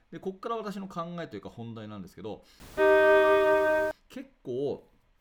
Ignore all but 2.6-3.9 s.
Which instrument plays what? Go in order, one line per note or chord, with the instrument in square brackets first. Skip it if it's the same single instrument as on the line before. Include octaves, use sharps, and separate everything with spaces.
[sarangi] D#4 [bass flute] G4